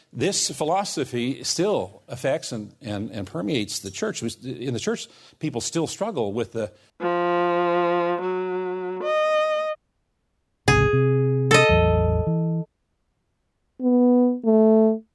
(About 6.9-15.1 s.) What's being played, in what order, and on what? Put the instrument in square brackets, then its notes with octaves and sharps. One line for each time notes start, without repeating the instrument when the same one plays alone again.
[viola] F3
F#3
D#5
[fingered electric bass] G#1 C#2 C3 [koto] G#4
[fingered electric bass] C3
[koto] A4 D#5
[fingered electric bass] A1 E2 F#3
E3
[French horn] B3
A3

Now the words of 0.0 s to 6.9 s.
this philosophy still affects and, and, and permeates the church. In the church, people still struggle with the